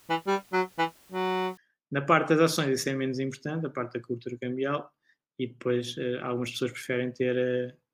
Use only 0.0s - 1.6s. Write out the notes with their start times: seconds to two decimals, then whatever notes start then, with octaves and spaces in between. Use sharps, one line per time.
0.10 E3
0.27 G3
0.53 F#3
0.79 E3
1.12 F#3